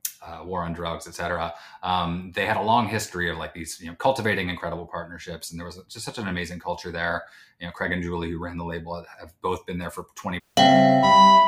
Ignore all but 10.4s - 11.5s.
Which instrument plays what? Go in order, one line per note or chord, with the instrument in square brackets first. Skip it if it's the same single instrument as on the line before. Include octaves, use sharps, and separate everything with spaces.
[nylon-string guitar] C#3 G3 C4 [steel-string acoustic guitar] E5 [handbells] F5 G5
[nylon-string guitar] G3 [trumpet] B5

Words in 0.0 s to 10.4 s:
uh, war on drugs, et cetera. Um, they had a long history of like these, you know, cultivating incredible partnerships, and there was just such an amazing culture there. You know, Craig and Julie, who ran the label, have both been there for 20